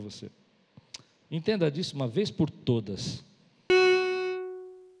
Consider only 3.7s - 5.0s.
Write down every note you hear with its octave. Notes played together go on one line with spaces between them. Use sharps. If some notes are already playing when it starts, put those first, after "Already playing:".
Already playing: F#4